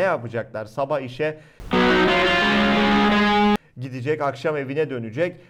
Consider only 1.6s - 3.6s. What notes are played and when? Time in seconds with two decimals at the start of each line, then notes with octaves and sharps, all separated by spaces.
1.73 F#3 B3
1.90 D#4
2.07 F#3 F4
2.25 F4
2.42 G#3
2.77 G#3
3.11 G#3 G#4